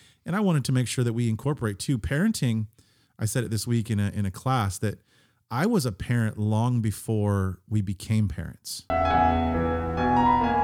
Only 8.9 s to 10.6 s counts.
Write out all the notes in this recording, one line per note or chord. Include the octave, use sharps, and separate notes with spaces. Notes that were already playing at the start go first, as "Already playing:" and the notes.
Already playing: E2 C#3 E5 F#5
G#5
E2 F#5
E3
B2 G#5
A#5
B5
A#3 G#5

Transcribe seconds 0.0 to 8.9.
And I wanted to make sure that we incorporate too parenting. I said it this week in a in a class that I was a parent long before we became parents.